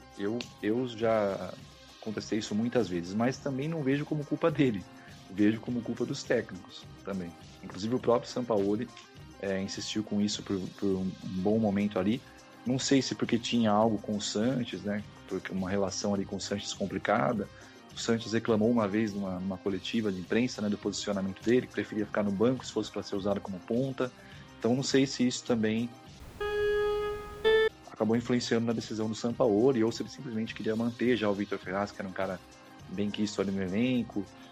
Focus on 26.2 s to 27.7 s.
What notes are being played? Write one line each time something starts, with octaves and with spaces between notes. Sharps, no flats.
G#4
A4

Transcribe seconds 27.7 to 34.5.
acabou influenciando na decisão do Sampaoli ou se ele simplesmente queria manter já o Vitor Ferraz, que era um cara bem quisto ali no elenco,